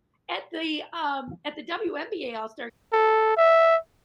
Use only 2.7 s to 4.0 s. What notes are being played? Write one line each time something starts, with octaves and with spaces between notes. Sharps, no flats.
A4
E5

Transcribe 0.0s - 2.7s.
at the um at the WNBA All Star